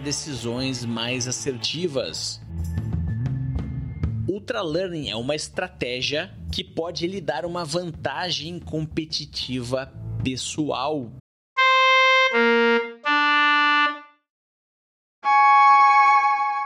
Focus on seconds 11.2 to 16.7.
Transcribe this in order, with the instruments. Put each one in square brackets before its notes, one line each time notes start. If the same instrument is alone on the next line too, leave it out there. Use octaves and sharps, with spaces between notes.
[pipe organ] C5
A#3
D4
[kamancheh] G#5 C#6